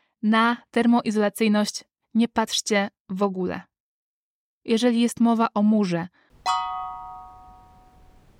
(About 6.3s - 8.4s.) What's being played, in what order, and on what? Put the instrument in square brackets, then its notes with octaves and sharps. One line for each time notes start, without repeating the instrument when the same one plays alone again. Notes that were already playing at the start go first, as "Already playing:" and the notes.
[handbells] F#5 A#5 C#6 D#6 F6